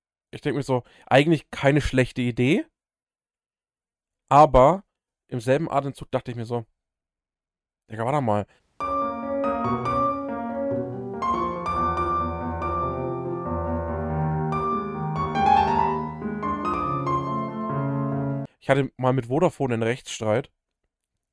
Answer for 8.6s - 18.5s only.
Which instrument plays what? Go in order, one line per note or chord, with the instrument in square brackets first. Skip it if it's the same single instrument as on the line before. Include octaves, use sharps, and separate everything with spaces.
[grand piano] C#4 D6
A#3
C#4
A#3 D#6
B2 C#6
C#4 D6
C#4
A#3
C#4
B2
G3
A#3
C6
F3 C#6
F3
D6
E2
F3 D6
E2
E2
F3 D6
C3
F3
F3
E2
E2
D#2
D#3
D#2
D#2 D6
G#3
D#3
D#2 C#6
G#3 G5
G#5
D#2 A5
A#5
D#2 B5
D#2
G#3
D4 C6
F3 D#6
D6
C#3
F3 C6
A3
A3
C#3
A3
C#3